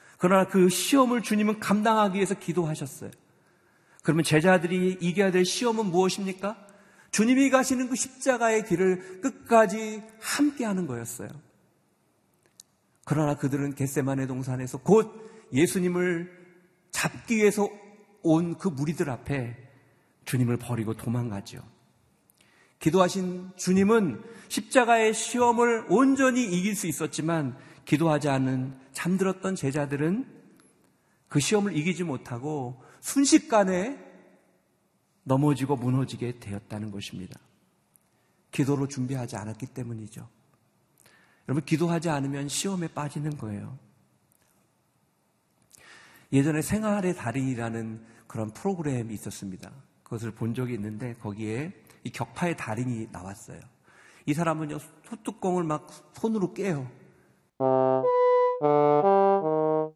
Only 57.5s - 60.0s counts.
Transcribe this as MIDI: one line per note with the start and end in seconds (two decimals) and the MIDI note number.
57.60 57.98 48
58.04 58.53 71
58.62 58.99 50
59.03 59.37 55
59.42 59.82 51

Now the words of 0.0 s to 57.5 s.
그러나 그 시험을 주님은 감당하기 위해서 기도하셨어요. 그러면 제자들이 이겨야 될 시험은 무엇입니까? 주님이 가시는 그 십자가의 길을 끝까지 함께 하는 거였어요. 그러나 그들은 겟세만의 동산에서 곧 예수님을 잡기 위해서 온 그 무리들 앞에 주님을 버리고 도망가죠. 기도하신 주님은 십자가의 시험을 온전히 이길 수 있었지만 기도하지 않은 잠들었던 제자들은 그 시험을 이기지 못하고 순식간에 넘어지고 무너지게 되었다는 것입니다. 기도로 준비하지 않았기 때문이죠. 여러분, 기도하지 않으면 시험에 빠지는 거예요. 예전에 생활의 달인이라는 그런 프로그램이 있었습니다. 그것을 본 적이 있는데 거기에 이 격파의 달인이 나왔어요. 이 사람은요, 소뚜껑을 막 손으로 깨요.